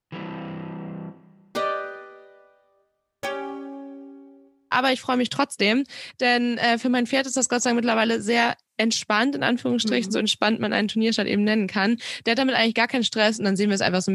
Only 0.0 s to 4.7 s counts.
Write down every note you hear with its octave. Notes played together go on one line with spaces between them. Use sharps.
E3 G3 B3 C4
G4 B4 D5 D#5
C#4 G4